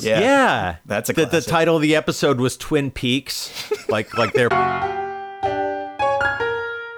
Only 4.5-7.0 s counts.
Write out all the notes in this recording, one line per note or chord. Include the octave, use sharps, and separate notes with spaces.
F#1 F#4 F5 C#6
G4
D4 G4
C#5 G#5
F6 G#6
A#4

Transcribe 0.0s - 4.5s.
Yeah. Yeah, That's a the, the title of the episode was Twin Peaks, like like they're